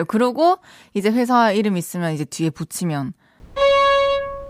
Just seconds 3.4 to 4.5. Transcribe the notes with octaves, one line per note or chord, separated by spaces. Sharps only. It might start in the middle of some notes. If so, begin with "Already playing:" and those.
C#5